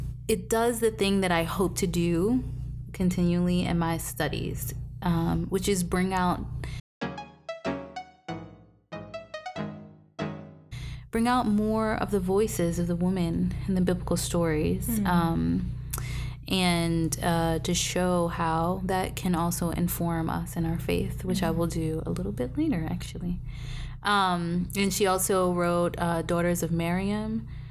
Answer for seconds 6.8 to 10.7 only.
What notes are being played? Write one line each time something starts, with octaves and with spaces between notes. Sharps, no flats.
D#2 C#3 F#3 A#3 C#4
G#5
E5
D#2 C#3 F#3 A#3 C#4 E5
F#5
A#1 G#2 E3 F#5
A#1 G#2 E3 D#5
E5
D#5
F#5
G#1 F#2 D#3 G#3 E5
G#1 F#2 D#3 G#3 E5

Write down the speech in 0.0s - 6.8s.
it does the thing that I hope to do continually in my studies, um, which is bring out